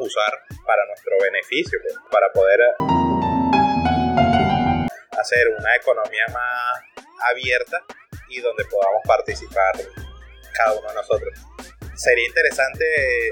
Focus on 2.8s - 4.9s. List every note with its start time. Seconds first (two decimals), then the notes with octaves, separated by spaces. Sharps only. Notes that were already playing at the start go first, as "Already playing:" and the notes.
Already playing: C3 D#3 G3 B5
2.89 F2 A#5
3.11 G3
3.22 A5
3.31 C3
3.53 G3 G#5
3.75 E2
3.85 F#5
3.96 B2
4.17 F#1 F5
4.33 F#5
4.39 G3
4.50 G5
4.60 E2
4.66 G5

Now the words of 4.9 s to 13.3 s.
hacer una economía más abierta y donde podamos participar cada uno de nosotros. Sería interesante